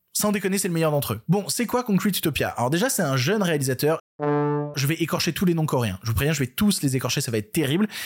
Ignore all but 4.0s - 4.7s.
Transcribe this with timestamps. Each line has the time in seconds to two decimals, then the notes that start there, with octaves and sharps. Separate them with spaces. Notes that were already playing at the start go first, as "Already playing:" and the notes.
4.20 D3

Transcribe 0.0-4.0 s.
Sans déconner, c'est le meilleur d'entre eux. Bon, c'est quoi Concrete Utopia? Alors déjà, c'est un jeune réalisateur.